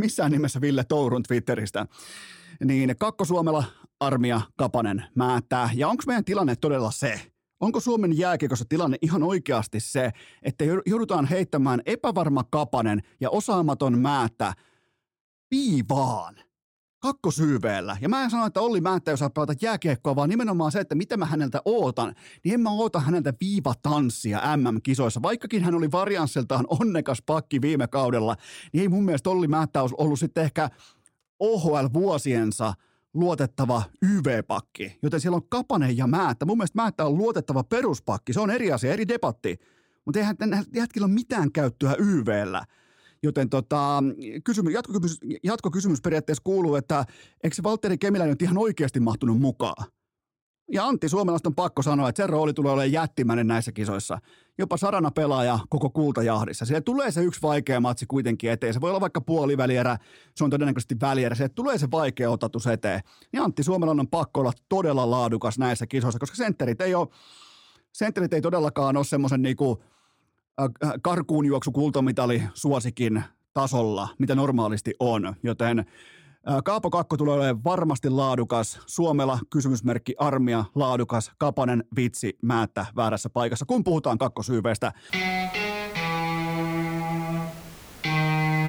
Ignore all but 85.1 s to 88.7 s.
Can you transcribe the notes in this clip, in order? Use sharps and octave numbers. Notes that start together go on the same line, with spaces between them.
F#3
G#3
E3
D#3